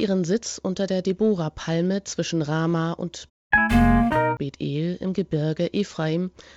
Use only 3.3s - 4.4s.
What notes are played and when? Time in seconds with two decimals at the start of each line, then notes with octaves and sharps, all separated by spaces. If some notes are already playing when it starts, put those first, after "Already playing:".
3.53 A3 E4 G#5
3.70 F1 G#3 A#3
4.12 B2 D#4 A#4 D#5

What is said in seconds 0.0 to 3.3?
ihren Sitz unter der Deborah-Palme zwischen Rama und